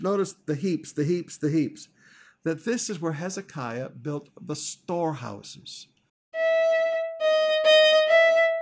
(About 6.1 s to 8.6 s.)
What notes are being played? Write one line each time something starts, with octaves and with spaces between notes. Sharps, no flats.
E5
D#5
D#5
E5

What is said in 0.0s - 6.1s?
Notice the heaps, the heaps, the heaps. That this is where Hezekiah built the storehouses.